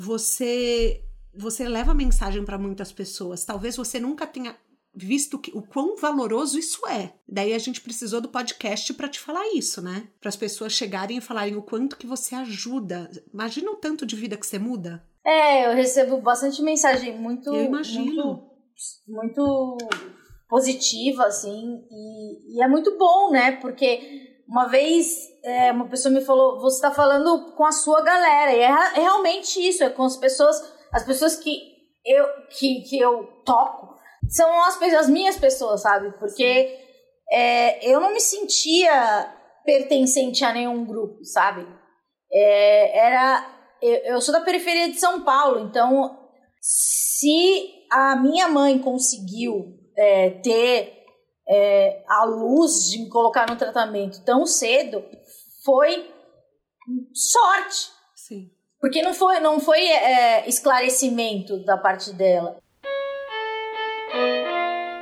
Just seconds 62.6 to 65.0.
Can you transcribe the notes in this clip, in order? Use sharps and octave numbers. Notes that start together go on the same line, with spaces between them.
C#5
A4
A4
B3 D#5
F4 F5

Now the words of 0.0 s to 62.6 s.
Você você leva mensagem para muitas pessoas. Talvez você nunca tenha visto que, o quão valoroso isso é. Daí a gente precisou do podcast para te falar isso, né? Para as pessoas chegarem e falarem o quanto que você ajuda. Imagina o tanto de vida que você muda. É, eu recebo bastante mensagem muito Eu imagino. muito, muito positiva, assim, e, e é muito bom, né? Porque uma vez é, uma pessoa me falou, você está falando com a sua galera, e é, é, realmente isso, é com as pessoas, as pessoas que eu, que, que eu toco, são as, as minhas pessoas, sabe? Porque é, eu não me sentia pertencente a nenhum grupo, sabe? É, era eu, eu sou da periferia de São Paulo, então se a minha mãe conseguiu é, ter é, a luz de me colocar no tratamento tão cedo, foi sorte. Sim. Porque não foi, não foi é, esclarecimento da parte dela.